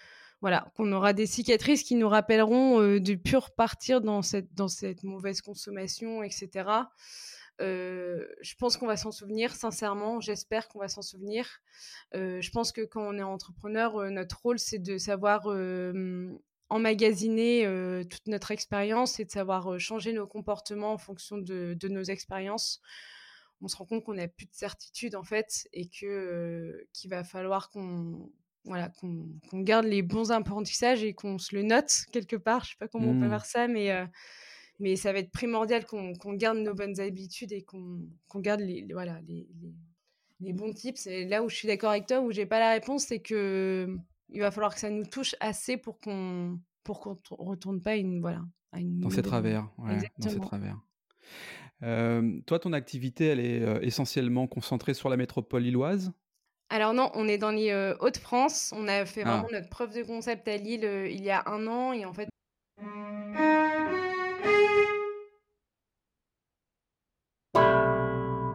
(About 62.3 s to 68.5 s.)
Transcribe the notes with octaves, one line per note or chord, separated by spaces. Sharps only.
G#3
D#4
F#4
G#4
B1 C3 G3 A3 E4